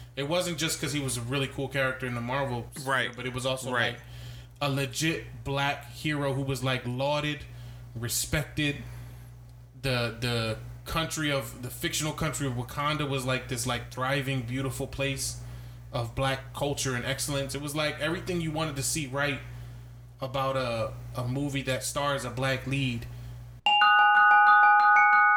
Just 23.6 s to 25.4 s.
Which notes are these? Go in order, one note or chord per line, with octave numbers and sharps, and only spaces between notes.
G#5 F7
D#6 F#6
G#5
D#6 F#6
G#5
D#6 F#6
G#5
D#6 F#6
G#5 C#7
D#6 F#6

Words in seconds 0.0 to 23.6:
It wasn't just because he was a really cool character in the Marvel, Right. But it was also Right. like a legit black hero who was like lauded, respected. The the country of the fictional country of Wakanda was like this like thriving, beautiful place of black culture and excellence. It was like everything you wanted to see right about a a movie that stars a black lead.